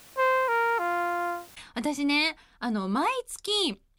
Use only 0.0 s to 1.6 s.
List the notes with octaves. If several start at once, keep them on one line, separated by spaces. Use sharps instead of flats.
C5
A#4
F4